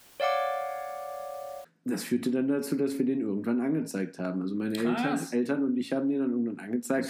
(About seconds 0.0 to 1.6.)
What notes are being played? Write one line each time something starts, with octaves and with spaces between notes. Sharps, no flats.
C#5 D5 F5 F#5 D6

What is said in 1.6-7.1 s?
Das führte dann dazu, dass wir den irgendwann angezeigt haben. Also meine Eltern. Eltern und ich haben den dann irgendwann angezeigt.